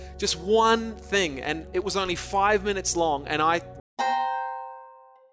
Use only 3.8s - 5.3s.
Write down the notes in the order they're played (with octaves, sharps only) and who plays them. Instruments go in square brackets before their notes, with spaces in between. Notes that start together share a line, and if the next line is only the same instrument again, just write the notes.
[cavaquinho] C5 G5 A#5